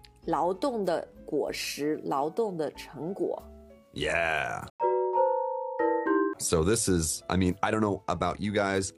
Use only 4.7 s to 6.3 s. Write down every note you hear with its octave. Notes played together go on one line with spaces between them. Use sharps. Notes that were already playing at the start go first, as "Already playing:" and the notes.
F#4 B4 D5 A#5
B4 C5 A5 A#5
E4 A#4 B4 D5 A5 A#6
D#4 E4 G4 C6 G6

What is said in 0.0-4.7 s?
劳动的果实，劳动的成果。Yeah.